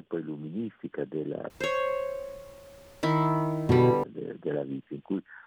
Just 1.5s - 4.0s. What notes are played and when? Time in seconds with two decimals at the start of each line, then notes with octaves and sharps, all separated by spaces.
1.60 C5 C#5
3.03 D#3 E4
3.69 B2 D3 G3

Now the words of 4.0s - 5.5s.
de, della vita, in cui